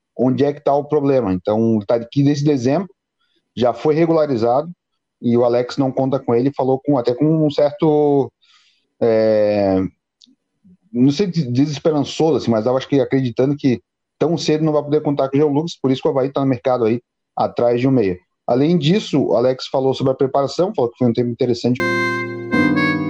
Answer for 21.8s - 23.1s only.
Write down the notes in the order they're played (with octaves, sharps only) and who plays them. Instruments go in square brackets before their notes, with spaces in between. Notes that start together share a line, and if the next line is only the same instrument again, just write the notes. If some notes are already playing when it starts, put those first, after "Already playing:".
Already playing: [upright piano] A#2 G3 C4 F4 [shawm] C5
[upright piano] G2 D#3 G3 B3 D4 [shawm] C5
[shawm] C#5